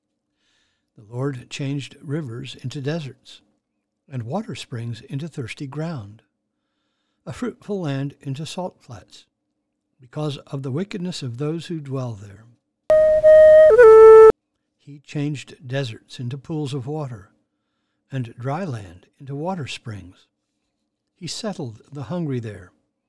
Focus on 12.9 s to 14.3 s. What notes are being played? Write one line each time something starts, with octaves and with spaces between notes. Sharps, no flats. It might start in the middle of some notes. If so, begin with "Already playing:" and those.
Already playing: D#5
D#5
A4
B4
A4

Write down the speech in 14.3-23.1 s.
He changed deserts into pools of water, and dry land into water springs. He settled the hungry there,